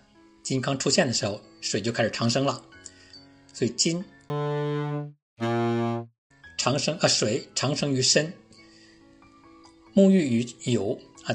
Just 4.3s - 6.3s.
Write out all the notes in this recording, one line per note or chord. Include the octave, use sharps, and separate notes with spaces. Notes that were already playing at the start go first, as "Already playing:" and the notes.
Already playing: D3
A#2